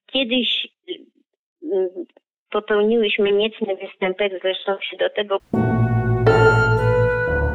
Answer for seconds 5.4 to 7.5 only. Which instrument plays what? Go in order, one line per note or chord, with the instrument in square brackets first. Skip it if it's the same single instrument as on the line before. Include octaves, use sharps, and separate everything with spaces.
[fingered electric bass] A1 A#2 A3 [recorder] F#4
[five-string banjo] A4 [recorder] F6
[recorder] B4
[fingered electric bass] D1 D2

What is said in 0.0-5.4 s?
Kiedyś popełniłyśmy niecny występek, zresztą się do tego